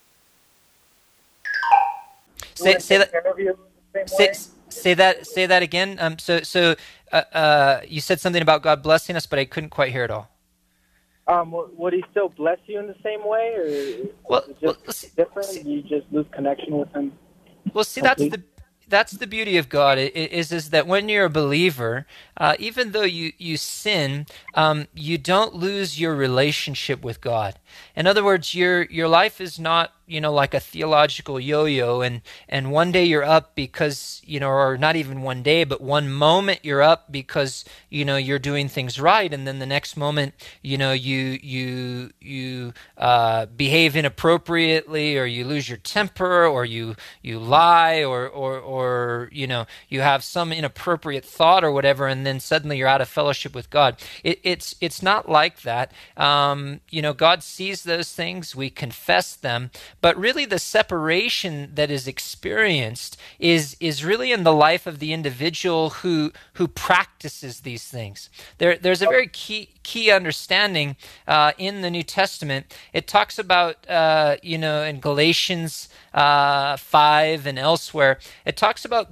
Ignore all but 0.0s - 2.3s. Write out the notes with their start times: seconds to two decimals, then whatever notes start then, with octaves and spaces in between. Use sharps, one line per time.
1.45 G#6
1.54 G6
1.63 A#5
1.71 G5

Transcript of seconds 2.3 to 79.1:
say say that. Say, say, that say that again. Um, so so uh, uh, you said something about God blessing us, but I couldn't quite hear it all. Um, would he still bless you in the same way, or is well, just well, see, different? See, you just lose connection with him. Well, see, that's the that's the beauty of God is is that when you're a believer, uh, even though you you sin, um, you don't lose your relationship with God. In other words, your your life is not you know like a theological yo-yo and and one day you're up because you know or not even one day but one moment you're up because you know you're doing things right. And then the next moment you know you you you uh, behave inappropriately or you lose your temper or you you lie or or or you know you have some inappropriate thought or whatever and then suddenly you're out of fellowship with God. It, it's it's not like that. Um, you know God sees those things we confess them. But really the separation that is experienced is is really in the life of the individual who who practices these things. There there's a very key key understanding uh, in the New Testament. It talks about uh, you know in Galatians uh, 5 and elsewhere it talks about